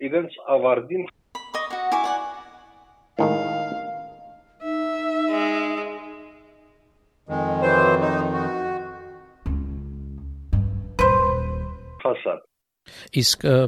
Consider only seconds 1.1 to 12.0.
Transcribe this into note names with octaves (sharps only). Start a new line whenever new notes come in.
B5
D#5 C#6 D6
F#4 F#5
E4 G#5 C#6 D6
D5 F#5 G#5
A2 D#3 G#3 F5
D#4 E5
G#3
F2 D#3 G#3
E3 F#3 C5
D#4
F#4
C#2 C#4
G2
D#1 D#2 B4 C5